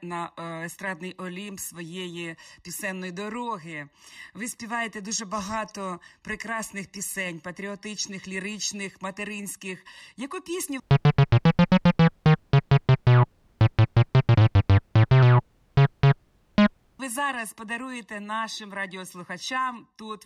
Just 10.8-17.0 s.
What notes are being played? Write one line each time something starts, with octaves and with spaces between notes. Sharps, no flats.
C#3
D3
C#3
A#2
E3
F3
F#3
F3
E3
D#3
C#3
C#3
C3
B2
A2
A2
A#2
C3
A#2
G#2
A2
G2
G2
A2
C3
B2
C#3
C#3
G#3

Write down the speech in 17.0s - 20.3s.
ви зараз подаруєте нашим радіослухачам тут,